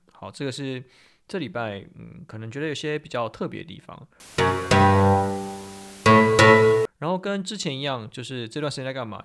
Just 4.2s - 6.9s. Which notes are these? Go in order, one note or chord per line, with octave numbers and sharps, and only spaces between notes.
F#2
G2
A2
A2